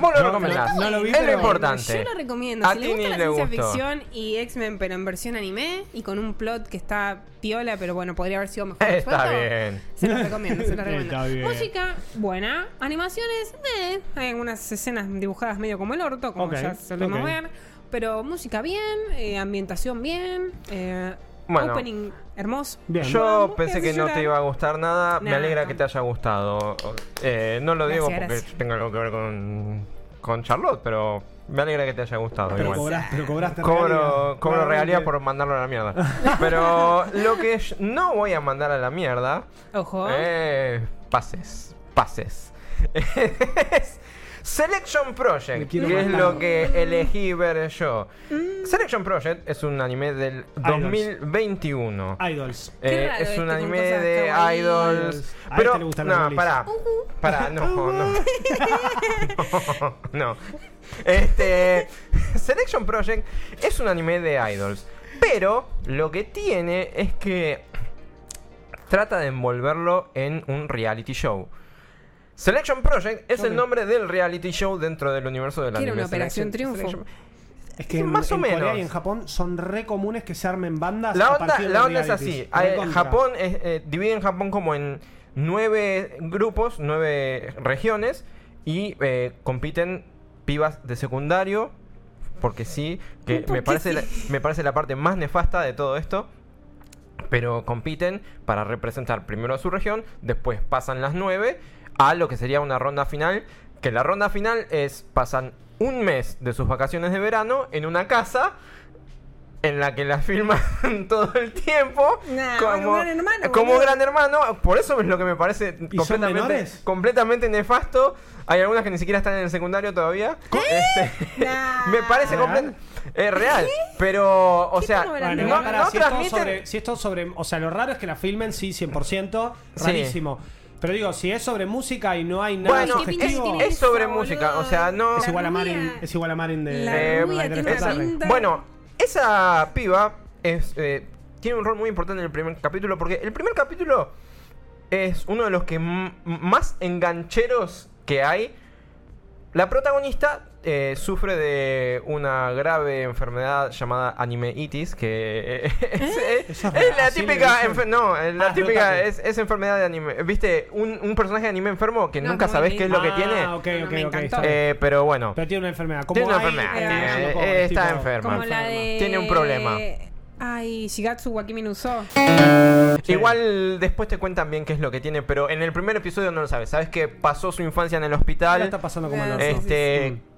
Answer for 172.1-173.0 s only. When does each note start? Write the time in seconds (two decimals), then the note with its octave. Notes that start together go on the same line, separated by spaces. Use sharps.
172.16 C#4
172.27 E3
172.38 D3